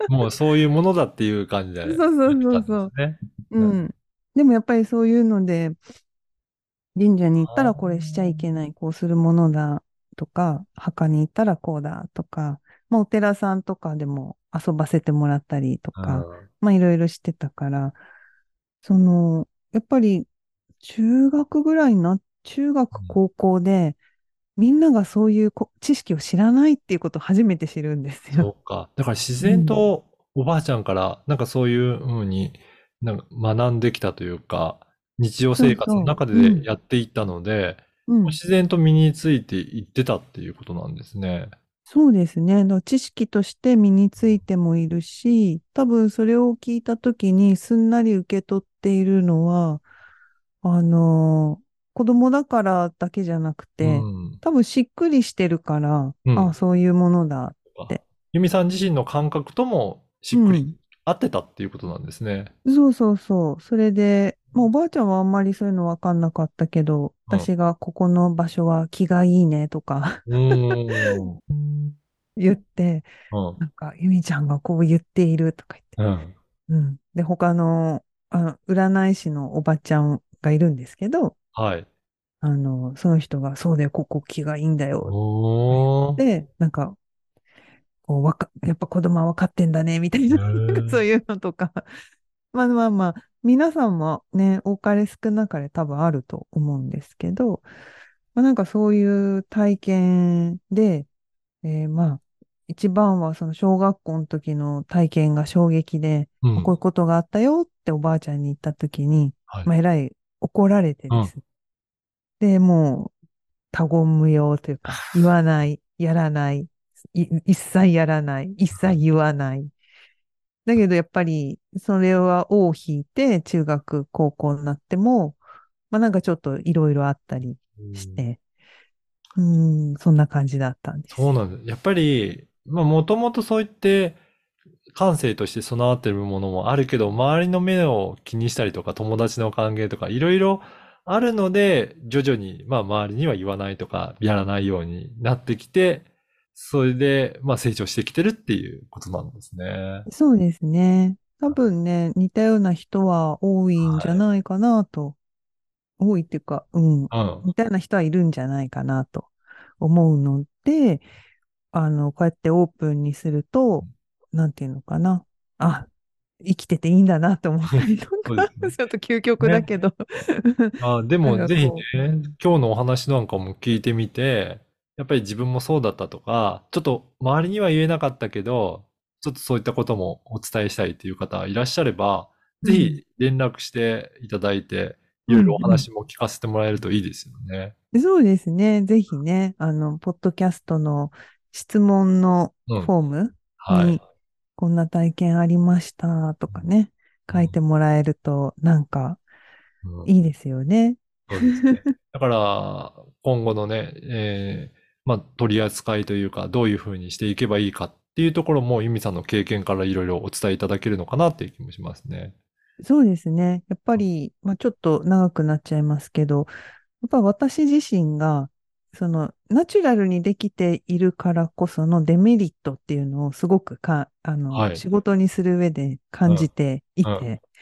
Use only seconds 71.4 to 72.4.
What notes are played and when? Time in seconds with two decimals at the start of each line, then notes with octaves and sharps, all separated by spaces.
71.50 D3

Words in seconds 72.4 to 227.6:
言って、うんなんか、ゆみちゃんがこう言っているとか言って。うん。うん。で、他の、あの、占い師のおばちゃんがいるんですけど、はい。あの、その人が、そうだよ、ここ気がいいんだよ。おー。で、なんか、こう、わか、やっぱ子供は分かってんだね、みたいな、へーそういうのとか。まあまあまあ、皆さんもね、多かれ少なかれ多分あると思うんですけど、まあなんかそういう体験で、えーまあ、一番はその小学校の時の体験が衝撃で、うんこういうことがあったよっておばあちゃんに言った時に、はいまあ、えらい怒られてです。で、もう、他言無用というか、 言わない、やらない、い一切やらない、一切言わない。だけどやっぱり、それは尾を引いて、中学、高校になっても、まあなんかちょっといろいろあったりして、うん、そんな感じだったんです。そうなんです。やっぱり、まあもともとそう言って、感性として備わってるものもあるけど、周りの目を気にしたりとか、友達の関係とか、いろいろあるので、徐々に、まあ周りには言わないとか、やらないようになってきて、それで、まあ成長してきてるっていうことなんですね。そうですね。多分ね、似たような人は多いんじゃないかなと。はい、多いっていうか、うん、うん。似たような人はいるんじゃないかなと思うので、あの、こうやってオープンにすると、なんていうのかな。あ、生きてていいんだなと思ったりとか、ね、 ちょっと究極だけど。ね、あでも、ぜひね、今日のお話なんかも聞いてみて、やっぱり自分もそうだったとか、ちょっと周りには言えなかったけど、ちょっとそういったこともお伝えしたいという方いらっしゃれば、ぜひ連絡していただいて、いろいろお話も聞かせてもらえるといいですよね。うんうん、そうですね。ぜひね、あの、ポッドキャストの質問のフォームに、はい、こんな体験ありましたとかね、書いてもらえると、なんか、いいですよね。そうですね。だから、今後のね、えー、まあ、取り扱いというか、どういうふうにしていけばいいかっていうところも、ユミさんの経験からいろいろお伝えいただけるのかなっていう気もしますね。そうですね。やっぱり、まあ、ちょっと長くなっちゃいますけど、やっぱ私自身がその、ナチュラルにできているからこそのデメリットっていうのをすごくか、あの、はい、仕事にする上で感じていて、